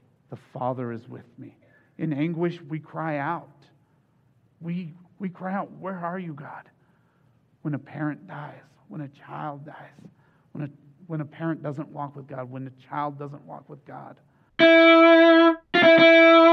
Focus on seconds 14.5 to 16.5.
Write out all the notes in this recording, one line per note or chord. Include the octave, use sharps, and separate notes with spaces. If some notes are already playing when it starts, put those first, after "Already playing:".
E4
F4
E4
E4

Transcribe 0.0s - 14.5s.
The Father is with me. In anguish, we cry out. We, we cry out, Where are you, God? When a parent dies, when a child dies, when a, when a parent doesn't walk with God, when a child doesn't walk with God.